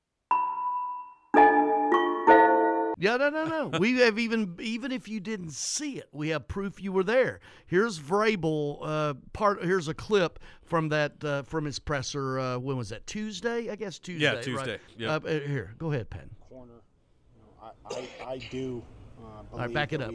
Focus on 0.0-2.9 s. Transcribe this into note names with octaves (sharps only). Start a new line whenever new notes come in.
B5
D4 F4 A4 D#5 G#5
F4 C#6
E4 A4 C5 D#5 F5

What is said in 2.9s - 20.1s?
Yeah, no, no, no. we have even even if you didn't see it, we have proof you were there. Here's Vrabel. Uh, part. Here's a clip from that uh, from his presser. Uh, when was that? Tuesday, I guess. Tuesday. right? Tuesday, yep. Uh, uh, here, go ahead, Penn. corner. You know, I, I, I do. Uh, All right, back it up.